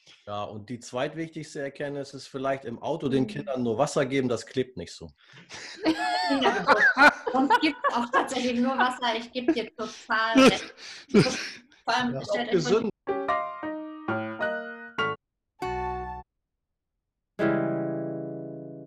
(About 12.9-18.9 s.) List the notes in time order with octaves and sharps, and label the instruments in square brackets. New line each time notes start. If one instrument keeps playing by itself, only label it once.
[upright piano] C#4 G4
D#5 F5 C6 D6 A#6
D#4
A2 F6
A#3 D#5 F#6
G#1 A3 C#6 F6 B6 F7
[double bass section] B1 [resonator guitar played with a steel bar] F#4 [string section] A5
[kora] C#3 E3 G3 G#3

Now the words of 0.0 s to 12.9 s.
Ja, und die zweitwichtigste Erkenntnis ist vielleicht im Auto den Kindern nur Wasser geben, das klebt nicht so. Sonst gibt es auch tatsächlich nur Wasser. Ich gebe dir total recht. Vor allem, Ja, stellt euch die.